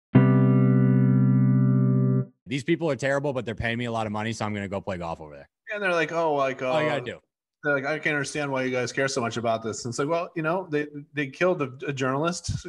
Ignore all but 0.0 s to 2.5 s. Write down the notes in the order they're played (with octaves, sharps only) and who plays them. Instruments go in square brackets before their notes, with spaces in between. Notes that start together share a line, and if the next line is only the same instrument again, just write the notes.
[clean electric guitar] C3 G3 B3